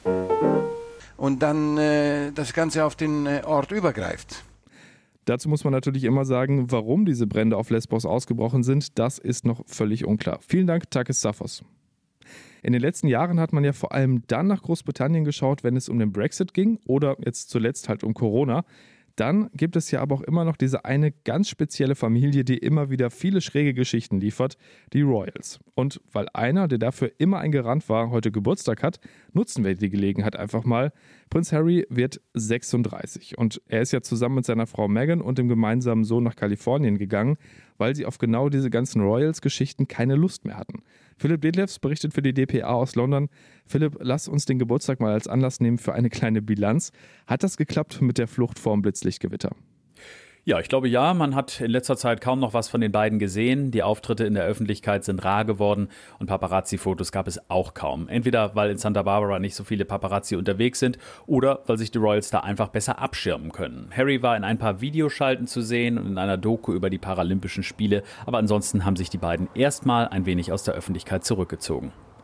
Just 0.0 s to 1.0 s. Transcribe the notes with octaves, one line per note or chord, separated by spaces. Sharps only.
F#2 A#4
A4
D#3 G3 C4
A#4